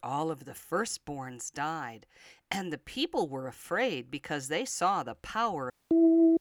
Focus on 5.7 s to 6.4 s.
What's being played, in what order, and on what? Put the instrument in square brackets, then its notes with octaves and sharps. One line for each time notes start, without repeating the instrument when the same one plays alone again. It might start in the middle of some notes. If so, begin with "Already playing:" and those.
[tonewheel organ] E4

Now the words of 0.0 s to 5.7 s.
all of the firstborns died, and the people were afraid because they saw the power